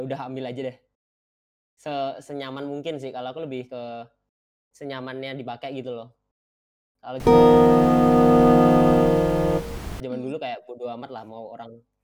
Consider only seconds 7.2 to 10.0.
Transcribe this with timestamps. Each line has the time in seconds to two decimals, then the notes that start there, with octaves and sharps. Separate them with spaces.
7.27 D#3 F3 B3 A#4